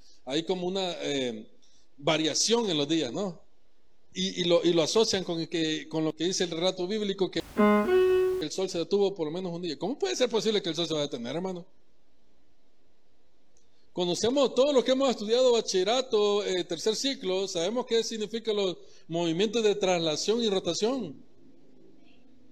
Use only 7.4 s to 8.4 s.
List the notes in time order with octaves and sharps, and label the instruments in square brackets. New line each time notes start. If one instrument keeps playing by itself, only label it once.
[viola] G#3
F#4